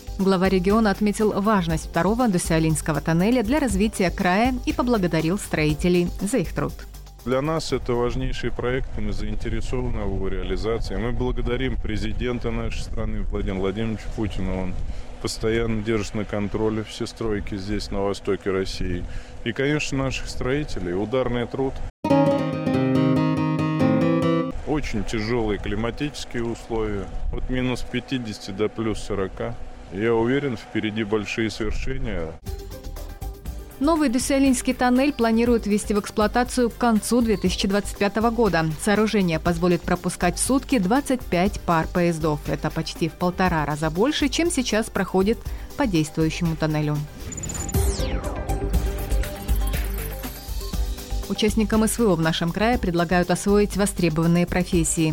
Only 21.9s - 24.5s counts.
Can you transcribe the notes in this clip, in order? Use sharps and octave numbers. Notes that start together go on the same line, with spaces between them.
D#4
D#3 C#4
D#3 C#4
C4
D#3
C4
C3
D#3
D#3
D#3
D#3
A2 C4
E3
E3